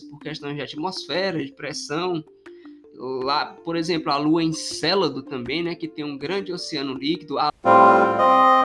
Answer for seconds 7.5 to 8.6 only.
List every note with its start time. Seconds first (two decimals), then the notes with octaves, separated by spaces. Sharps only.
7.65 A2 G3 C4 F4
8.18 C4 D#5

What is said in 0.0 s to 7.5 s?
por questões de atmosfera, de pressão, lá, por exemplo, a Lua Encélado também, né, que tem um grande oceano líquido, a